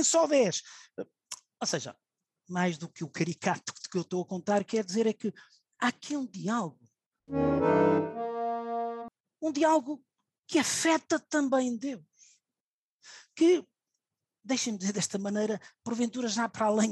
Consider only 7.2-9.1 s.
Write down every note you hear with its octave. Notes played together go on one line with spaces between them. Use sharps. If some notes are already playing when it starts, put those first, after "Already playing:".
E2 D#3 C#4
G2 E3 D4 D#4 A4 B4
A#3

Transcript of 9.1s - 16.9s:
um diálogo que afeta também Deus. Que, deixem-me dizer desta maneira, porventura já para além